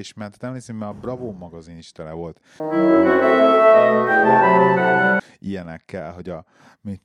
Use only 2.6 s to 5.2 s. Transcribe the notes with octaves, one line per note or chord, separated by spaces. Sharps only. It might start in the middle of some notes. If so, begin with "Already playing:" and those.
Already playing: D#3
F#3 E4
F#2
C4 F#4
A3 E5
A3
A3
B2 D#5
A3
E2 G5
C3 A5
F#3 B5
C3 A5
A2 F#5
G3